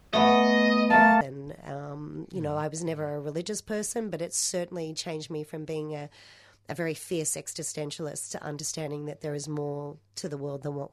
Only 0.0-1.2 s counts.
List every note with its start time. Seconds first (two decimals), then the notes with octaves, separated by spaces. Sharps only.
0.13 A3 B3 D#5
0.90 A3 A#3 A5